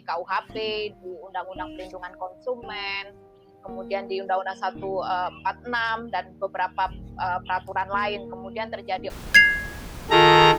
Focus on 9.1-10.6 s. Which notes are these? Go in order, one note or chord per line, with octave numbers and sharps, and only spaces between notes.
G#6 C7 F7
D#3 F4 G#4 A4 A#5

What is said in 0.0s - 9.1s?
KUHP, di Undang-Undang Perlindungan Konsumen kemudian di Undang-Undang 146 dan beberapa uh, peraturan lain, kemudian terjadi